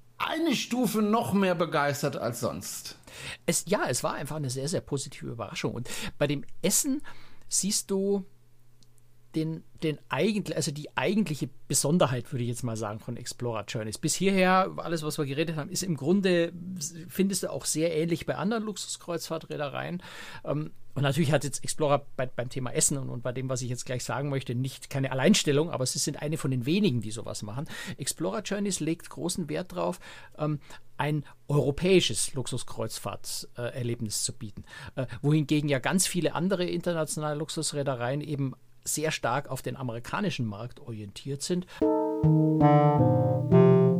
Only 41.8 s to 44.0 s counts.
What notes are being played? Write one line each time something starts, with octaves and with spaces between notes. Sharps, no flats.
D#4 A4
D#3
D3 D4
G#2 B2
C3 F3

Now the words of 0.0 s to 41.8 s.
eine Stufe noch mehr begeistert als sonst. Es, ja, es war einfach eine sehr, sehr positive Überraschung. Und bei dem Essen siehst du den, den eigentlich, also die eigentliche Besonderheit, würde ich jetzt mal sagen, von Explorer Journeys. Bis hierher, alles, was wir geredet haben, ist im Grunde, findest du auch sehr ähnlich bei anderen Luxuskreuzfahrtreedereien. Ähm, und natürlich hat jetzt Explorer bei, beim Thema Essen und, und, bei dem, was ich jetzt gleich sagen möchte, nicht keine Alleinstellung, aber sie sind eine von den wenigen, die sowas machen. Explorer Journeys legt großen Wert darauf, ähm, ein europäisches Luxuskreuzfahrterlebnis zu bieten. Äh, wohingegen ja ganz viele andere internationale Luxusreedereien eben sehr stark auf den amerikanischen Markt orientiert sind.